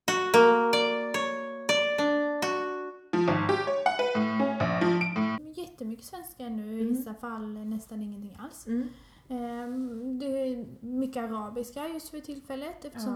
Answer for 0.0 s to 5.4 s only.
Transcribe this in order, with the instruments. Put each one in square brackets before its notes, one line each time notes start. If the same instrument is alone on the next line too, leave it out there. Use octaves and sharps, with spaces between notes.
[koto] F#4
A#3
D5
C#5
D5
D4
F#4
[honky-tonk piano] F3
G#1
G4
C#5
F#5
B4
A2
C#4
A#1
F3
D7
A2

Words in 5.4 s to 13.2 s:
jättemycket svenska ännu, i Mm. vissa fall nästan ingenting alls. Mm. Ehm, Det är mycket arabiska just för tillfället eftersom Ja.